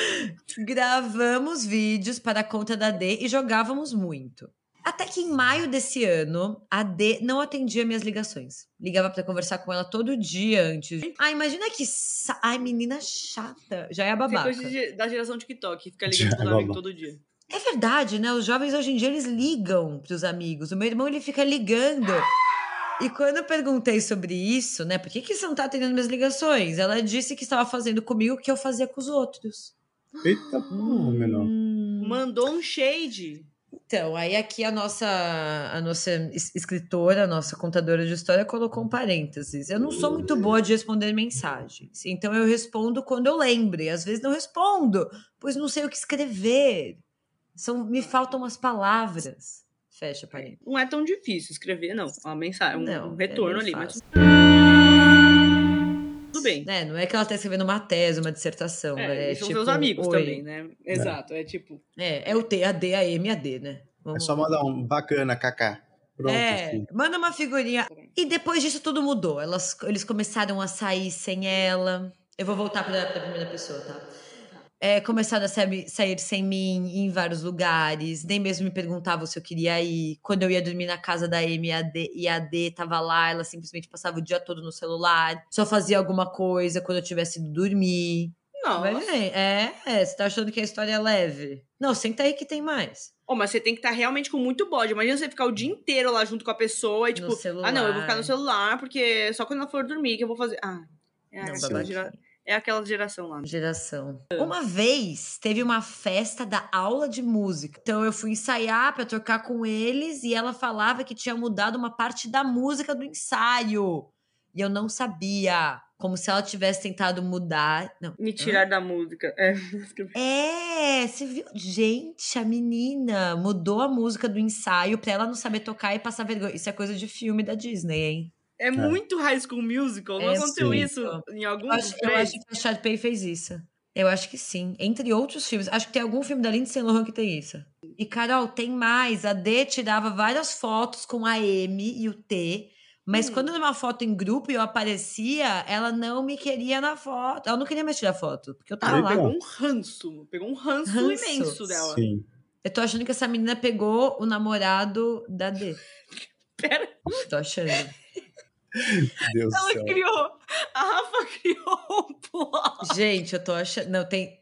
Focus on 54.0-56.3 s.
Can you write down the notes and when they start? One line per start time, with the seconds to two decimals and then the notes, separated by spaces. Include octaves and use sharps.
54.16 F2 D4 D#4 F#6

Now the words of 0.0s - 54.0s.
Gravamos vídeos para a conta da D e jogávamos muito. Até que em maio desse ano, a D não atendia minhas ligações. Ligava para conversar com ela todo dia antes. Ah, imagina que. sa- Ai, menina chata. Já é a babaca. Depois de- da geração TikTok, fica ligando Já, pros amigos babá. todo dia. É verdade, né? Os jovens hoje em dia eles ligam pros amigos. O meu irmão ele fica ligando. E quando eu perguntei sobre isso, né? Por que, que você não tá atendendo minhas ligações? Ela disse que estava fazendo comigo o que eu fazia com os outros. Eita porra, menor. Hum. Mandou um shade. Então, aí aqui a nossa, a nossa es- escritora, a nossa contadora de história colocou um parênteses. Eu não sou muito boa de responder mensagens. Então eu respondo quando eu lembre. Às vezes não respondo, pois não sei o que escrever. São, me faltam as palavras. Fecha parênteses. Não é tão difícil escrever, não. Uma mensagem, um, Não, um é retorno bem ali, mas fácil.